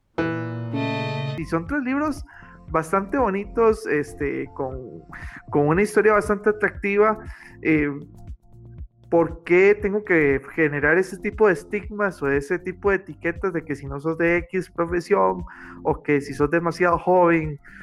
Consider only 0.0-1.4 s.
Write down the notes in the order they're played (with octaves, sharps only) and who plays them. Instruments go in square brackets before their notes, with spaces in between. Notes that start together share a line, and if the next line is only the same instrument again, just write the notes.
[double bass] A#2 [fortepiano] E3
[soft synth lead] C#3 [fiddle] A3 D#5